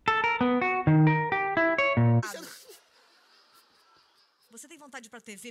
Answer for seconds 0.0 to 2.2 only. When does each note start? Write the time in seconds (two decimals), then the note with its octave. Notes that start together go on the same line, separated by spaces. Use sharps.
0.08 A4
0.24 A#4
0.41 B3
0.61 F#4
0.87 D#3
1.07 A#4
1.32 G4
1.57 E4
1.78 C#5
1.97 A#2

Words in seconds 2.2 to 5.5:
Luciano... Você tem vontade de ir pra TV?